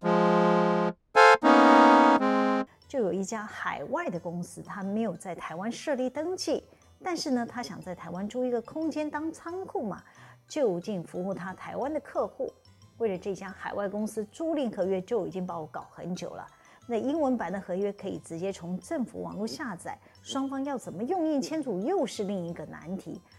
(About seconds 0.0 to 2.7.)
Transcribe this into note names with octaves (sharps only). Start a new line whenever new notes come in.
F3 G#3
A4 C5 F5 G#5
A#3 B3 C#4 D#4
G#3 C4